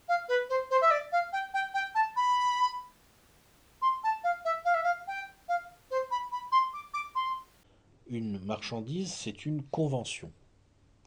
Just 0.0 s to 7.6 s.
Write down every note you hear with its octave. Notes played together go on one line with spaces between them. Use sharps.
F5
B4
C5
C5
E5
D5
F5
G5
G5
G5
A5
B5
C6
A5
F5
E5
F5
E5
F5
G5
F5
C5
B5
B5
C6
D6
D6
C6